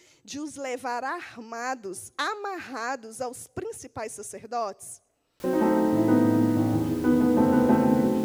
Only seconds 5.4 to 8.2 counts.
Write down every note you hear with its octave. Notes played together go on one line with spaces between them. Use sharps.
F#3 C4
D#4
F#3 A3 C4
A3
A1 E4
G2 B3 D#4
A1
A3
A1
E2
E2
D#3 B3
A3 B3
F#1 A3 C4
F#1 B3
D#3 A3 C4
A3
F#3